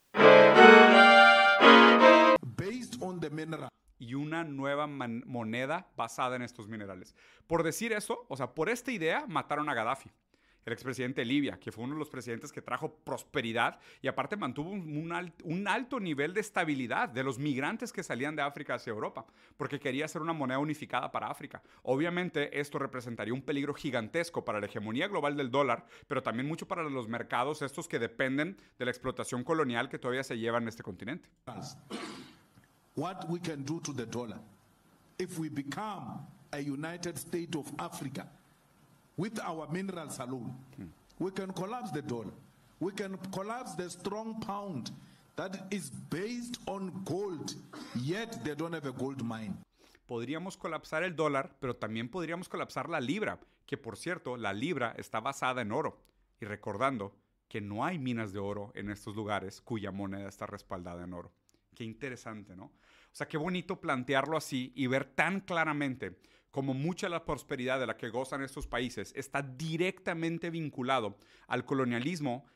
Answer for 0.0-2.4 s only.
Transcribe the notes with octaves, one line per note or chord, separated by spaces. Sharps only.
D3 G#3 E4 C5
G#3 A#3 F#4 A4 F#5
D5 F5 G5
A#3 C#4 F4 G#4 B4 D#5
D#4 E4 C5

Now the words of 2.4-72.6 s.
based on the mineral? y una nueva moneda basada en estos minerales. Por decir eso, o sea, por esta idea mataron a Gaddafi, el expresidente de Libia, que fue uno de los presidentes que trajo prosperidad y aparte mantuvo un, alto nivel de estabilidad de los migrantes que salían de África hacia Europa, porque quería hacer una moneda unificada para África. Obviamente esto representaría un peligro gigantesco para la hegemonía global del dólar, pero también mucho para los mercados estos que dependen de la explotación colonial que todavía se lleva en este continente. what we can do to the dollar if we become a United States of Africa with our minerals alone. Hmm. We can collapse the dollar. We can collapse the strong pound that is based on gold, yet they don't have a gold mine. Podríamos colapsar el dólar, pero también podríamos colapsar la libra, que por cierto, la libra está basada en oro. Y recordando que no hay minas de oro en estos lugares cuya moneda está respaldada en oro. Qué interesante, ¿no? O sea, qué bonito plantearlo así y ver tan claramente como mucha la prosperidad de la que gozan estos países está directamente vinculado al colonialismo